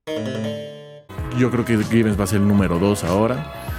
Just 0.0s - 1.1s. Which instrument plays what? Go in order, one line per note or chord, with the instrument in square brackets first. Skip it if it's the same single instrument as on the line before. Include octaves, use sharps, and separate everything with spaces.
[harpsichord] D#3
A2
C3
A2
D3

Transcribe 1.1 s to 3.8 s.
yo creo que Givens va a ser el número 2 ahora,